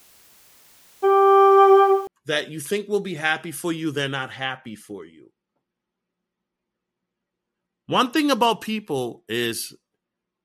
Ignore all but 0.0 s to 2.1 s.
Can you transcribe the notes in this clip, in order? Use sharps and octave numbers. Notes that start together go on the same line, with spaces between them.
G4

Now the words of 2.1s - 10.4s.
that you think will be happy for you, they're not happy for you. One thing about people is